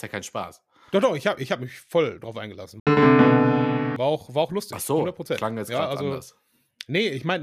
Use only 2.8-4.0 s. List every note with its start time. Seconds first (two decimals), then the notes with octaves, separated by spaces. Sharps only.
2.87 D3
2.97 D3
3.02 C3
3.19 B2